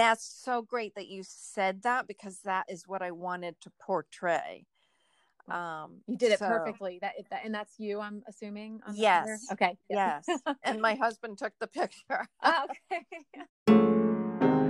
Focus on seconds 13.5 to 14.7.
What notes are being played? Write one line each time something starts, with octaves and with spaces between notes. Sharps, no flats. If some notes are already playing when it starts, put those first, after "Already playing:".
G#2 F3 G#3 A3 C#4
E2 C3 D#3 G#3 C4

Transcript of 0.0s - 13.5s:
that's so great that you said that because that is what I wanted to portray. Um, you did it perfectly. That, that and that's you, I'm assuming. yes. Okay. Yes. and my husband took the picture. oh, okay.